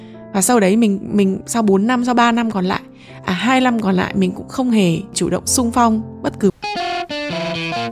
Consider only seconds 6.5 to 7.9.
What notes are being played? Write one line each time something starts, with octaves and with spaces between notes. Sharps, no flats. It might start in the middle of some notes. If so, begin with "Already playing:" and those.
G#4
F4 F#4
D4
F3 E4
E3
A#3 F4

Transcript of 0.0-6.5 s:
Và sau đấy mình mình sau 4 năm sau 3 năm còn lại à hai năm còn lại mình cũng không hề chủ động sung phong bất cứ